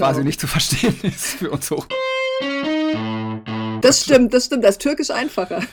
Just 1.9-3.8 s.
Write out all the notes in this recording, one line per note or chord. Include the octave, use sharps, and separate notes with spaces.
C5
C#4
D#4
A2
A2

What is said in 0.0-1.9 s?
Quasi nicht zu verstehen ist für uns Hochdeutsch.